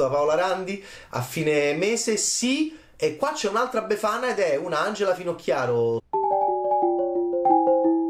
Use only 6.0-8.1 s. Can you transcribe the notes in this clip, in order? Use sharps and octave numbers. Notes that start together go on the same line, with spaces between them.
G4 A5
G#5
D5 G5
G#5
F#4
D5
G#5
F4 G5
C#5
F4
C5
G5
E4 G#5
C5
E4